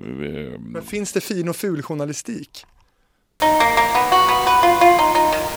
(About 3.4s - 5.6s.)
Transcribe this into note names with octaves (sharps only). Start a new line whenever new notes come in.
D#4
A#3
A#3
B3
F#4
B3
B4
F4
F4
D#4
D#4
D#3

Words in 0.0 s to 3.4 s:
Men finns det fin och ful journalistik?